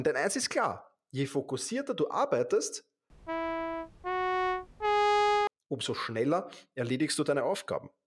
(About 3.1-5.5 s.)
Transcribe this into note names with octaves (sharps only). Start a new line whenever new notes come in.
E4
F#4
G#4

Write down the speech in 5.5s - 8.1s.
umso schneller erledigst du deine Aufgaben.